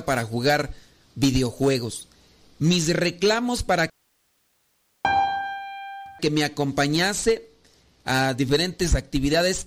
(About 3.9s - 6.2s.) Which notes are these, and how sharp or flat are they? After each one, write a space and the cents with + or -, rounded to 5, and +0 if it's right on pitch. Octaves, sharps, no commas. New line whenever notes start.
G5 +10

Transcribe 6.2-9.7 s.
que me acompañase a diferentes actividades